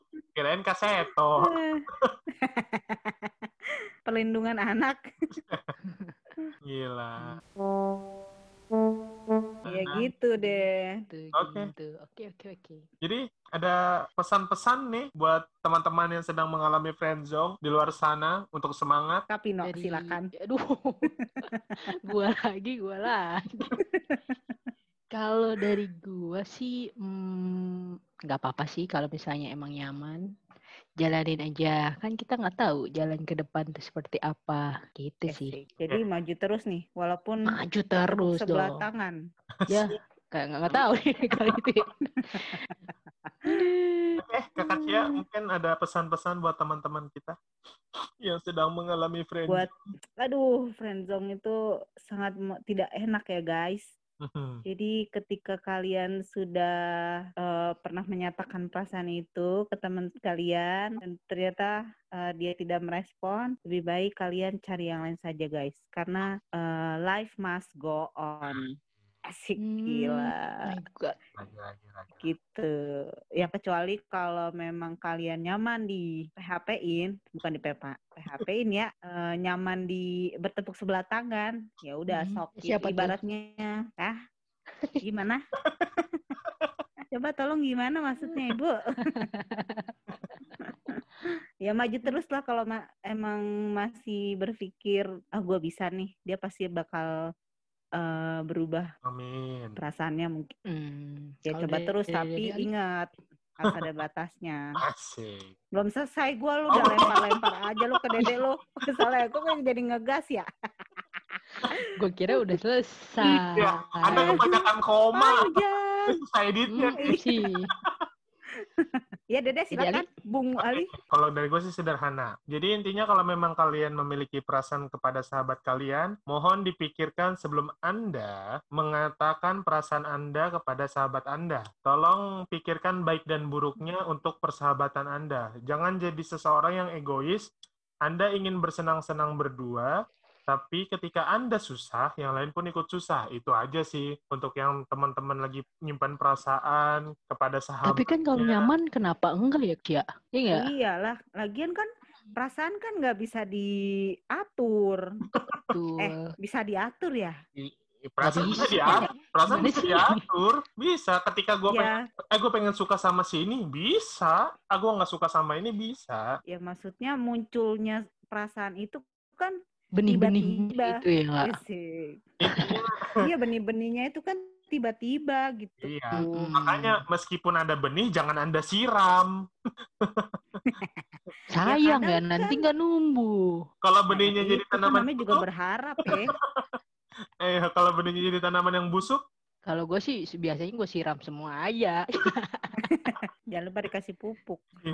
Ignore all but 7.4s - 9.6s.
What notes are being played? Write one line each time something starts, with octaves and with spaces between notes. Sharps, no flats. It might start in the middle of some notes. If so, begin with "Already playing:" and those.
G3
A3
A3